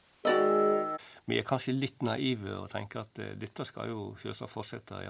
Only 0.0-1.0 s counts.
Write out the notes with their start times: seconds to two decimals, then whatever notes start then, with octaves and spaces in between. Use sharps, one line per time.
0.25 D#3 G#3 F#4 G#4 D5 D#5 E6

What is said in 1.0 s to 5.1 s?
vi er kanskje litt naive og tenker at eh, dette skal jo selvsagt fortsette i